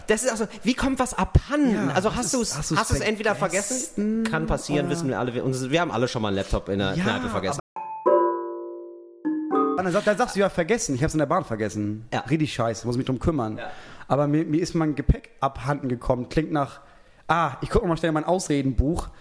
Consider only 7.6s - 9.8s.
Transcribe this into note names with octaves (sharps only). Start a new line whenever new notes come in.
A5
F4 G4 A#4 C5 D5
D#4
C#4 G4 A4 D#6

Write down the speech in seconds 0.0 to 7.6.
Das ist auch so, wie kommt was abhanden? Ja, also hast du es hast du's du's entweder vergessen? Kann passieren, wissen wir alle. Wir, uns- wir haben alle schon mal einen Laptop in der ja, Kneipe vergessen.